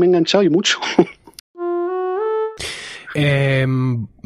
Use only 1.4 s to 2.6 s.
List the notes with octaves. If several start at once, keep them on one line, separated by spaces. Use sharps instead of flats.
F4
F#4
A4